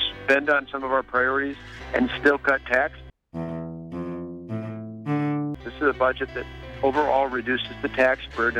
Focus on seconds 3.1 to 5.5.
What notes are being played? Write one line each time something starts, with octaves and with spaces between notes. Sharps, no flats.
E2
F2
A2
D3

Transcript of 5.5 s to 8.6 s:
This is a budget that overall reduces the tax burden.